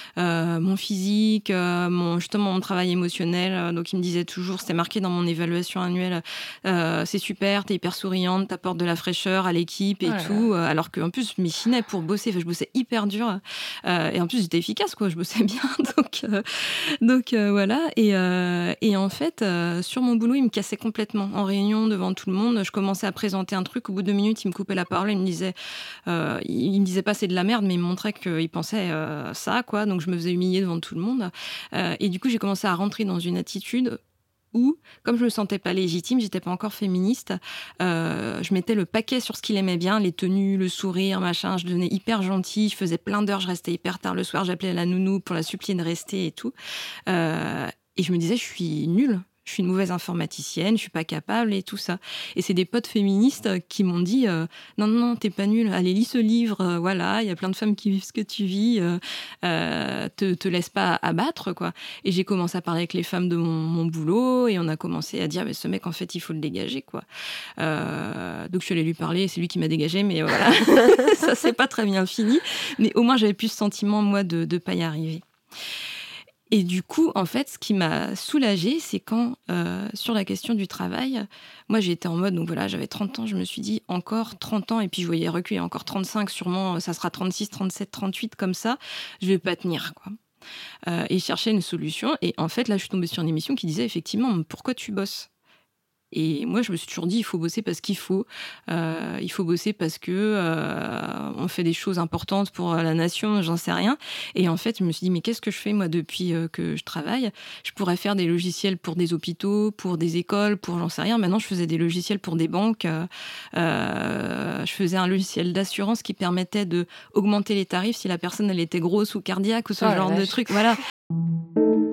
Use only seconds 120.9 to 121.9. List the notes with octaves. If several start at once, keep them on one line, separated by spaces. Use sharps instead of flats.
E3
A3 D#4 A4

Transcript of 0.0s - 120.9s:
mon physique, mon justement mon travail émotionnel. Donc, il me disait toujours, c'était marqué dans mon évaluation annuelle, c'est super, t'es hyper souriante, t'apportes de la fraîcheur à l'équipe et tout. Alors qu'en plus, je m'échinais pour bosser. Enfin, je bossais hyper dur. Et en plus, j'étais efficace, quoi. Je bossais bien. Donc, euh, euh, voilà. Et, euh, et en fait, sur mon boulot, il me cassait complètement. En réunion, devant tout le monde, je commençais à présenter un truc. Au bout de deux minutes, il me coupait la parole. Il me disait, il me disait pas c'est de la merde, mais il me montrait qu'il pensait ça. Donc je me faisais humilier devant tout le monde. Et du coup, j'ai commencé à rentrer dans une attitude où, comme je me sentais pas légitime, j'étais pas encore féministe, euh, je mettais le paquet sur ce qu'il aimait bien, les tenues, le sourire, machin. Je devenais hyper gentille, je faisais plein d'heures, je restais hyper tard le soir, j'appelais la nounou pour la supplier de rester et tout. Euh, et je me disais, je suis nulle. Je suis une mauvaise informaticienne, je suis pas capable et tout ça. Et c'est des potes féministes qui m'ont dit euh, non non non t'es pas nulle, allez lis ce livre, euh, voilà, il y a plein de femmes qui vivent ce que tu vis, euh, euh, te te laisse pas abattre quoi. Et j'ai commencé à parler avec les femmes de mon, boulot et on a commencé à dire mais ce mec en fait il faut le dégager quoi. Donc je suis allée lui parler, c'est lui qui m'a dégagé, mais voilà ça c'est pas très bien fini. Mais au moins j'avais plus ce sentiment moi de de pas y arriver. Et du coup, en fait, ce qui m'a soulagée, c'est quand, euh, sur la question du travail, moi j'étais en mode, donc voilà, j'avais 30 ans, je me suis dit encore 30 ans, et puis je voyais reculer encore 35, sûrement ça sera 36, 37, 38, comme ça, je vais pas tenir, quoi. Euh, et chercher une solution. Et en fait, là, je suis tombée sur une émission qui disait effectivement, pourquoi tu bosses? Et moi, je me suis toujours dit, il faut bosser parce qu'il faut. Euh, il faut bosser parce que euh, on fait des choses importantes pour la nation, j'en sais rien. Et en fait, je me suis dit, mais qu'est-ce que je fais moi depuis euh, que je travaille? Je pourrais faire des logiciels pour des hôpitaux, pour des écoles, pour j'en sais rien. Maintenant, je faisais des logiciels pour des banques. Euh, euh, je faisais un logiciel d'assurance qui permettait de augmenter les tarifs si la personne elle était grosse ou cardiaque ou ce Oh la genre de truc. Voilà.